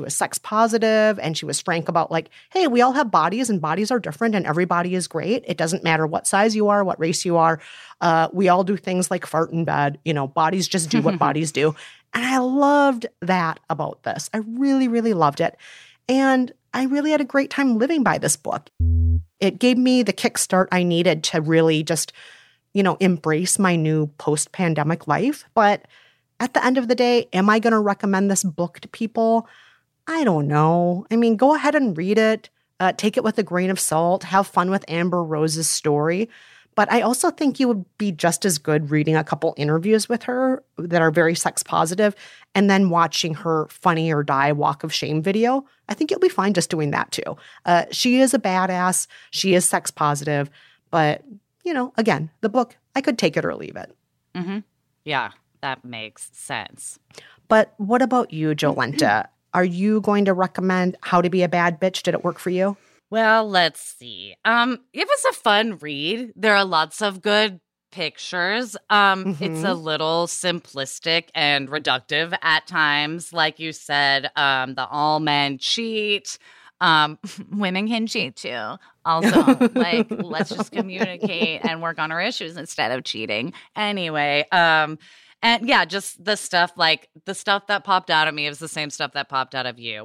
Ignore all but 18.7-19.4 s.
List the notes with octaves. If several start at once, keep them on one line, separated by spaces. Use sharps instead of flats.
E2